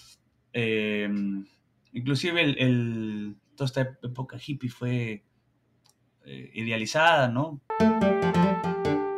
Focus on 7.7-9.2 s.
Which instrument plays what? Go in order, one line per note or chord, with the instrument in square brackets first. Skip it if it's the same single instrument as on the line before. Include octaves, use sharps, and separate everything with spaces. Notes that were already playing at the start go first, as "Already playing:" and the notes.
Already playing: [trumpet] A4
[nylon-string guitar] A3
[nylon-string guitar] G3 [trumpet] G4
[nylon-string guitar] F3
[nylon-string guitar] F3 [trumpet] A4
[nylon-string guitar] G3
[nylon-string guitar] F3 [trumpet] G4
[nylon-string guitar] D3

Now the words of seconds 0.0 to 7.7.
eh, inclusive el, toda esta época hippie fue eh, idealizada, ¿no?